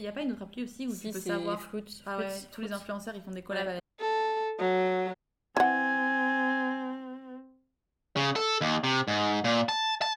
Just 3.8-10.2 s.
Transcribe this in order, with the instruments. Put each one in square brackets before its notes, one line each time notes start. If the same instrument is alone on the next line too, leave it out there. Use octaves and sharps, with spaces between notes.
[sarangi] A4
F#3
[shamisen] E3 F#5 [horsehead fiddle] C4 [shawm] G#5
[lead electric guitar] C#3
A4
D#2
C3
G#2
A#2
A5
A5